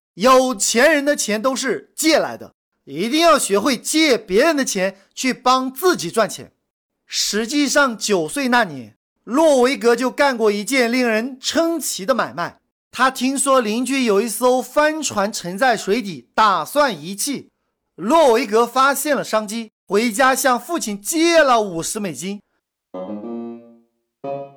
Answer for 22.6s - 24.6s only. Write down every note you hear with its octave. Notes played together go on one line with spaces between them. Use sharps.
F#2
G#2
A#2
C#3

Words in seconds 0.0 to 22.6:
有钱人的钱都是借来的，一定要学会借别人的钱去帮自己赚钱。实际上，九岁那年，洛维格就干过一件令人称奇的买卖。他听说邻居有一艘帆船沉在水底，打算遗弃。洛维格发现了商机，回家向父亲借了五十美金，